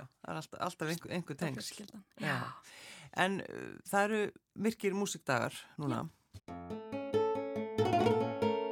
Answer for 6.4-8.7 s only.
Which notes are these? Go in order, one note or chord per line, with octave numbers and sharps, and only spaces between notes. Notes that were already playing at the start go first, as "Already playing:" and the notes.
F2
A3
C#4
C#4 A4
C#4
A3
A#2 A4
F#4
F4
A3 F#4
A#4
A4
C#4
A3 A#4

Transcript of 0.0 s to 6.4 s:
Það er alltaf, alltaf einhver, einhver tengst. Já. En uh, það eru myrkir músikdagar núna.